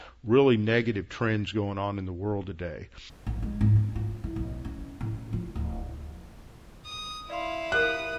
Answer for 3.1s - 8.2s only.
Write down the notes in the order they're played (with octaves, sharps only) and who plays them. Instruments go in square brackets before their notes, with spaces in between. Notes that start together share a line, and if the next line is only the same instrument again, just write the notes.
[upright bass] A#1
G#3
G#2
C#4
F4
E3
B1
C#4
A2
F3
D1
[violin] D#6
[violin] E4 [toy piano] D5 C6 [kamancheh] F5
[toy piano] A#4 F5 [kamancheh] D#6 [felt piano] F#6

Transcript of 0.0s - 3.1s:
really negative trends going on in the world today.